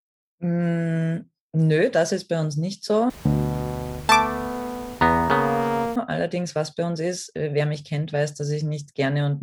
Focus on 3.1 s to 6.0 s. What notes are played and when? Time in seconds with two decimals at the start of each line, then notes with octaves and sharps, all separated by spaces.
3.25 D2 B2
4.09 A3 B3 A5 D6
5.01 E2 B3 A#5
5.30 C#3 A#3 B3